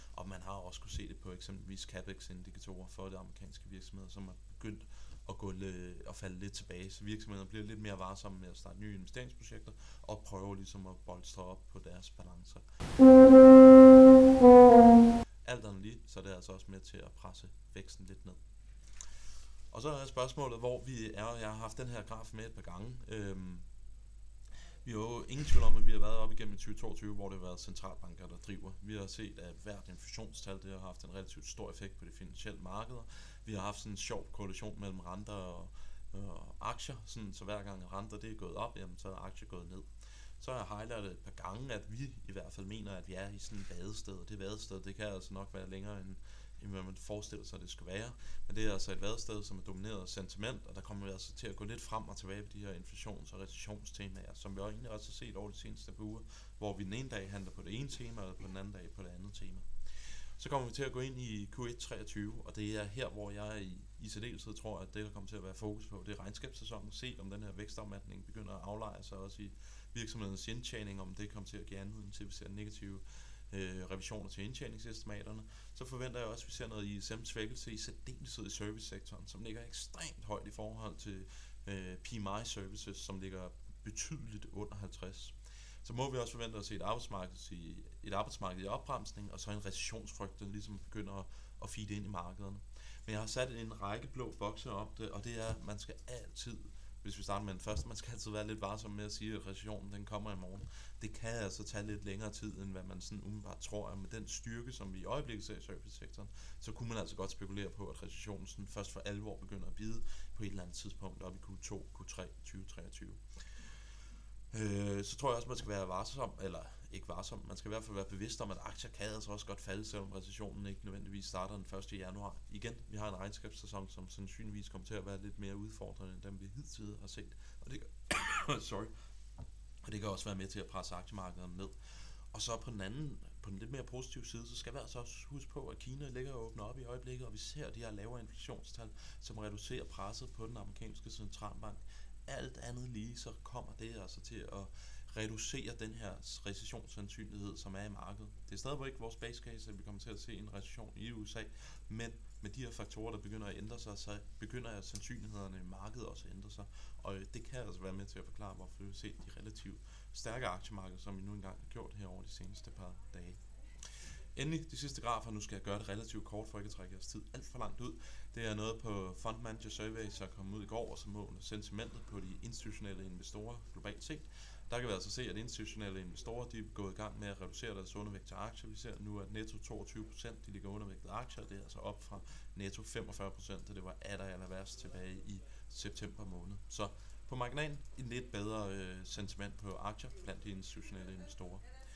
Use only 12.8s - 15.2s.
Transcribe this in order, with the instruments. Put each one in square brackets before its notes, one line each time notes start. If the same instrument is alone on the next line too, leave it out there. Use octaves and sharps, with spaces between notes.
[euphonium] C4
C4
B3
A#3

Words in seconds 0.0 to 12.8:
og man har også kunne se det på eksempelvis CAPEX-indikatorer for det amerikanske virksomheder, som er begyndt at, gå og falde lidt tilbage, så virksomhederne bliver lidt mere varsomme med at starte nye investeringsprojekter og prøver ligesom at bolstre op på deres balancer.